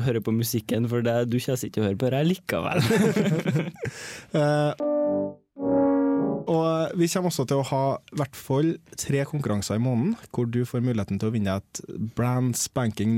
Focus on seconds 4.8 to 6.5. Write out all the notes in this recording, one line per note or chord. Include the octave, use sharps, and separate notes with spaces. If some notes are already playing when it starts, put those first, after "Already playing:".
Already playing: B3 D4
G2 D3 G3
B1 B2 G3 A#3 C#4
D2 C#3 E3 G3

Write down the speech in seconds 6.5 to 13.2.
og vi kommer også til å ha i hvert fall tre konkurranser i måneden, hvor du får muligheten til å vinne et brand spanking